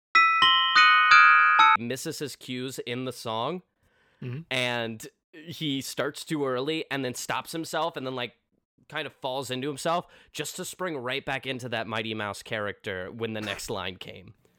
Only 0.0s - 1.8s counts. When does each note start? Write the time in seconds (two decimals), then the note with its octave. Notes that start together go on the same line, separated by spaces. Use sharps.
0.15 E6 B6 D#7
0.42 C6 A#6 F#7 G7
0.75 D#6 F#6 A#6 C#7 D#7 F#7
1.11 D#6 F6 F#6 G#6 D7 E7
1.59 A5 E6 C#7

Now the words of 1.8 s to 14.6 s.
misses his cues in the song and he starts too early and then stops himself and then like kind of falls into himself just to spring right back into that Mighty Mouse character when the next line came.